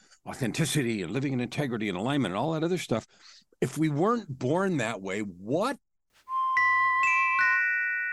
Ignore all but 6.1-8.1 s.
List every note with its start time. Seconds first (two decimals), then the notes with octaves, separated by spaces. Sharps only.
6.28 C6
6.57 B6
7.03 D7 E7
7.39 F#6 A#6